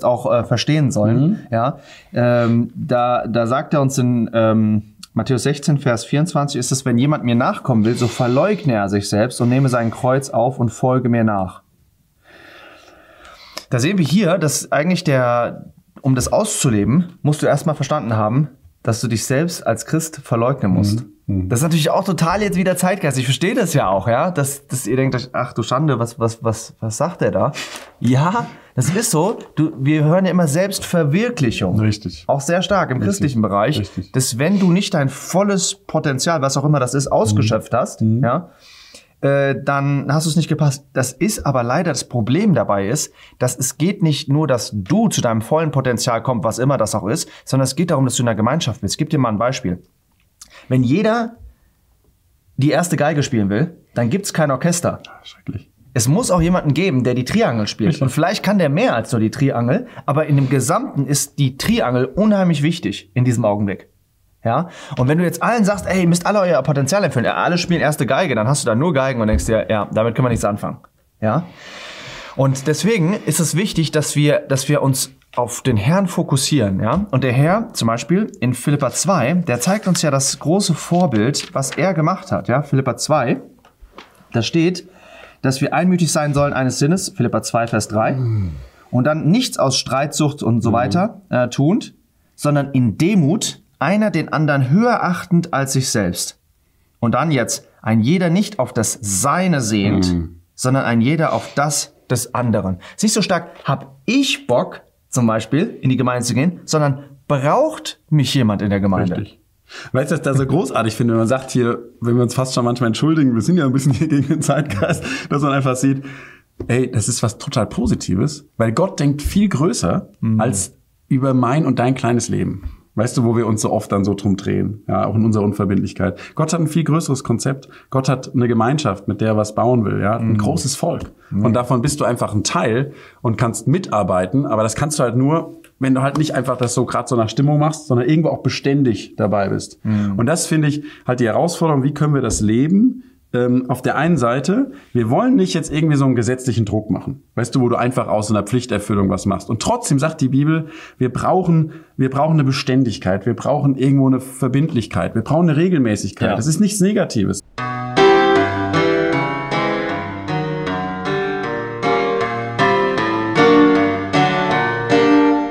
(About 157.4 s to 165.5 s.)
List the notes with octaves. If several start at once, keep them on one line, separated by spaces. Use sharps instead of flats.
B2
G3 C4 E4 G4
G2
E3 G3
C#3
E3 G#3 C4
G2
D#3 F#3
F#2
D3 G3
A#2
G3 A#3 C#4 F4
A#2
G3 C4 F4
A2
F#3 A#3 D4 F#4
G2
D3 F#3 A3 D4
A#2
G3 A#3 D4